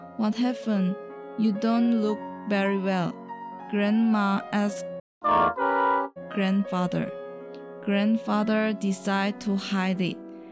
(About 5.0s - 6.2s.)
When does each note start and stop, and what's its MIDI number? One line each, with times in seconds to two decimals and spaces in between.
5.24 5.48 40
5.24 5.48 57
5.24 5.49 58
5.24 5.48 63
5.24 5.49 65
5.24 5.49 74
5.58 6.05 61
5.58 6.05 67
5.58 6.04 70
5.58 6.04 71
5.58 6.04 83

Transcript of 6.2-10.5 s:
grandfather. Grandfather decided to hide it,